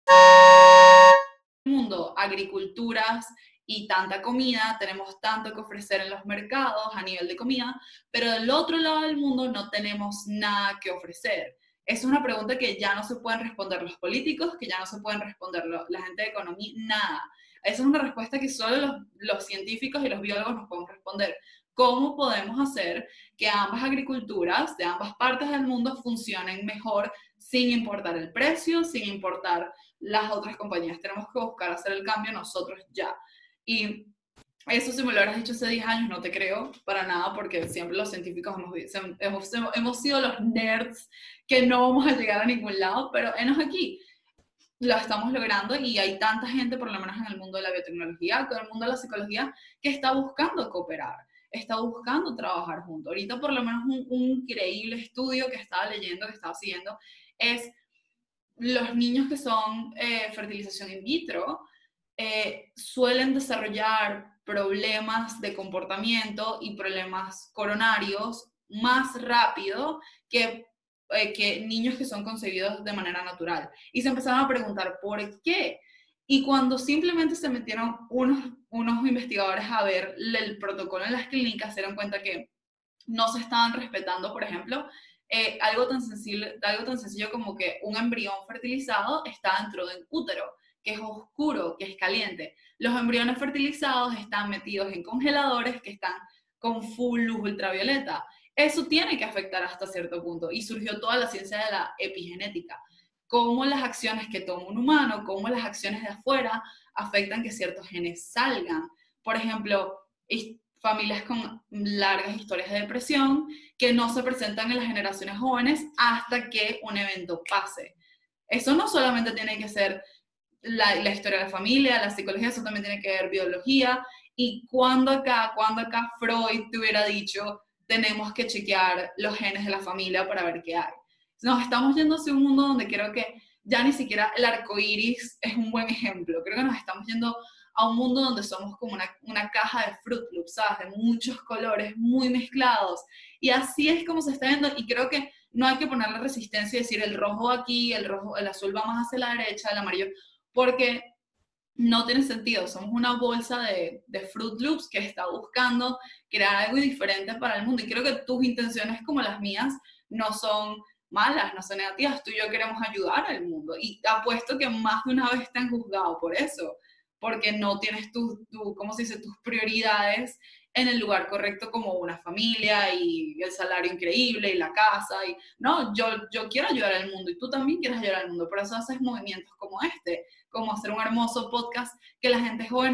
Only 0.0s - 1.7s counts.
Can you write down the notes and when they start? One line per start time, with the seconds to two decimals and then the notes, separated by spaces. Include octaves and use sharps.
0.09 C#5 A#5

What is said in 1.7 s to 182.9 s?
mundo agriculturas y tanta comida, tenemos tanto que ofrecer en los mercados a nivel de comida, pero del otro lado del mundo no tenemos nada que ofrecer es una pregunta que ya no se pueden responder los políticos, que ya no se pueden responder la gente de economía, nada. Esa es una respuesta que solo los, los, científicos y los biólogos nos pueden responder. ¿Cómo podemos hacer que ambas agriculturas de ambas partes del mundo funcionen mejor sin importar el precio, sin importar las otras compañías? Tenemos que buscar hacer el cambio nosotros ya. Y eso si me lo hubieras dicho hace 10 años, no te creo para nada, porque siempre los científicos hemos, hemos, sido los nerds que no vamos a llegar a ningún lado, pero enos aquí. Lo estamos logrando y hay tanta gente, por lo menos en el mundo de la biotecnología, en el mundo de la psicología, que está buscando cooperar, está buscando trabajar juntos. Ahorita por lo menos un, increíble estudio que estaba leyendo, que estaba siguiendo, es los niños que son eh, fertilización in vitro, eh, suelen desarrollar problemas de comportamiento y problemas coronarios más rápido que, eh, que niños que son concebidos de manera natural. Y se empezaron a preguntar, ¿por qué? Y cuando simplemente se metieron unos, unos investigadores a ver el protocolo en las clínicas, se dieron cuenta que no se estaban respetando, por ejemplo, eh, algo, tan sencillo, algo tan sencillo como que un embrión fertilizado está dentro de un útero que es oscuro, que es caliente. Los embriones fertilizados están metidos en congeladores que están con full luz ultravioleta. Eso tiene que afectar hasta cierto punto y surgió toda la ciencia de la epigenética. Cómo las acciones que toma un humano, cómo las acciones de afuera afectan que ciertos genes salgan. Por ejemplo, familias con largas historias de depresión que no se presentan en las generaciones jóvenes hasta que un evento pase. Eso no solamente tiene que ser la, historia de la familia, la psicología, eso también tiene que ver biología. Y cuando acá, cuando acá Freud te hubiera dicho, tenemos que chequear los genes de la familia para ver qué hay. Nos estamos yendo hacia un mundo donde creo que ya ni siquiera el arco iris es un buen ejemplo. Creo que nos estamos yendo a un mundo donde somos como una, una caja de Fruit Loops, ¿sabes? De muchos colores muy mezclados. Y así es como se está viendo. Y creo que no hay que ponerle resistencia y decir el rojo aquí, el rojo, el azul va más hacia la derecha, el amarillo porque no tiene sentido. Somos una bolsa de, de, Fruit Loops que está buscando crear algo diferente para el mundo. Y creo que tus intenciones como las mías no son malas, no son negativas. Tú y yo queremos ayudar al mundo. Y apuesto que más de una vez te han juzgado por eso, porque no tienes tus, tu, ¿cómo se dice?, tus prioridades en el lugar correcto como una familia y el salario increíble y la casa. Y, no, yo, yo quiero ayudar al mundo y tú también quieres ayudar al mundo. Por eso haces movimientos como este, como hacer un hermoso podcast que la gente joven